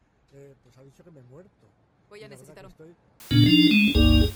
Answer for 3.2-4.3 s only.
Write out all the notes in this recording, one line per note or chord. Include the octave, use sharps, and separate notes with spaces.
A#2 C#3 B3 D4
F3 D4 D#4
G#3 A3 C#4
G1 C#2 G2 A#3 D#4 G#4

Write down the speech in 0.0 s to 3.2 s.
eh, pues ha dicho que me he muerto. Voy Y a necesitar que un... Estoy